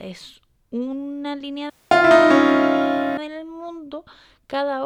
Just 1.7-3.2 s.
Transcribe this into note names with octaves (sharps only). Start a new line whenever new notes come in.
F4
E4
D#4
C#4